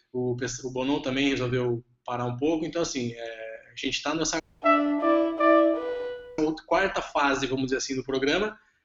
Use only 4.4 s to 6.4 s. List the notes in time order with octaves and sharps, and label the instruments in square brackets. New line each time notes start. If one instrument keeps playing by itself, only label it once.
[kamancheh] D4 [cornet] E5
[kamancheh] E4 [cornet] D5
[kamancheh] E4 [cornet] D5
[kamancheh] B4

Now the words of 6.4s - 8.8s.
outra, quarta fase, vamos dizer assim, do programa,